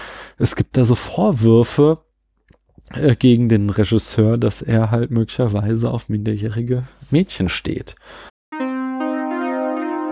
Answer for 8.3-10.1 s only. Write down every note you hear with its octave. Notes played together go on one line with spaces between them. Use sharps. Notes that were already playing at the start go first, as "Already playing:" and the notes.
D#4
C4
D#4
F4
D#4
D#4
C4